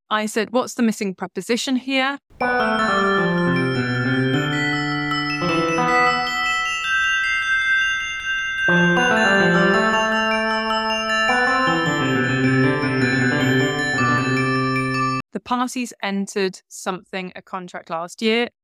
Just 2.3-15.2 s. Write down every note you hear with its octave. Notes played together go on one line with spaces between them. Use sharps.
B3 D7
A3 F6
A3 A6
G3
F6
F3 F6
F6
C3
D7
B2 A6
F6
C3
F6
D3 G7
B6
E6
E6
E6
E7
F3
E3 E7
E7
B3
B6
E6
G7
E7
F7
G6
F7
C7
G6
G6
F7
F7
G6
F7
G6
F3
F7
B3 F7
A3
A6
G3
F3 A6
G3 E6
A3 A6
A3 F7
E6
D7
E6
E6
F7
A6
B3 D7
C4 A6
E3 G7
D3 G7
C3 G7
B2
A6
C3
C3 D7
D3 D7
C3 D7
B2 A6
C3
B2 A6
D3
C3 G7
D3 D7
A6
C3
B2 D6
D3
C3 A6
D7
A6
D7
D6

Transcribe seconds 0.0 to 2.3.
I said, what's the missing preposition here?